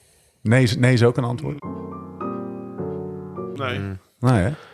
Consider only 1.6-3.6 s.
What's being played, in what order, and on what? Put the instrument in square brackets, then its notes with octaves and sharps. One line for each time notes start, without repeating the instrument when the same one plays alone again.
[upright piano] F#2 D#3 A3 C4 C6
D6
A#2 G3 C4 D#6
F#2 D3 F#3
A#2 F#3 A#3 D6